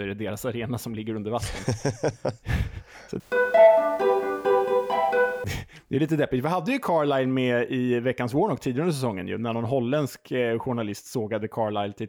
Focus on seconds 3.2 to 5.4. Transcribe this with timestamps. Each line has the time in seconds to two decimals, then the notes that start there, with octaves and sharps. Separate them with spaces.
3.32 B4
3.54 E5 A5
3.77 D4
3.99 G4 B4
4.22 D4
4.45 G4 B4
4.67 B4
4.90 E5 G5 B5
5.12 B4